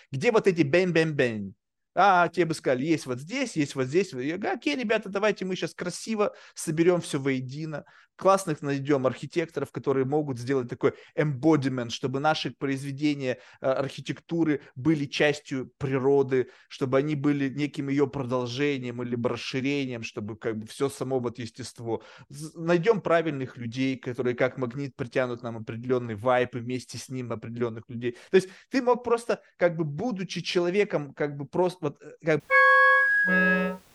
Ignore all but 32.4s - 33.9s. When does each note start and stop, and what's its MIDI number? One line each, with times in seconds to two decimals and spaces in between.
32.51 32.98 72
32.51 32.98 85
32.51 33.54 92
33.26 33.68 40
33.26 33.68 54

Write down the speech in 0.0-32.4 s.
Где вот эти бэм-бэм-бэм? А, тебе бы сказали, есть вот здесь, есть вот здесь. Я говорю, окей, ребята, давайте мы сейчас красиво соберем все воедино классных найдем архитекторов, которые могут сделать такой embodiment, чтобы наши произведения э, архитектуры были частью природы, чтобы они были неким ее продолжением или расширением, чтобы как бы все само вот естество. Найдем правильных людей, которые как магнит притянут нам определенный вайп и вместе с ним определенных людей. То есть ты мог просто как бы будучи человеком как бы просто вот э, как